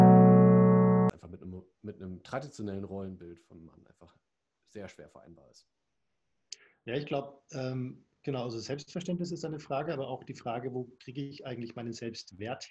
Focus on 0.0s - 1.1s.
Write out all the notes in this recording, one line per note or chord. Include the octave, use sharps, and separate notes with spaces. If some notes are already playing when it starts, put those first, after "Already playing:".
Already playing: B2 F#3 A3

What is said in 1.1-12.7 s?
einfach mit einem, mit einem traditionellen Rollenbild von Mann einfach sehr schwer vereinbar ist. Ja, ich glaube, ähm, genau, also Selbstverständnis ist eine Frage, aber auch die Frage, wo kriege ich eigentlich meinen Selbstwert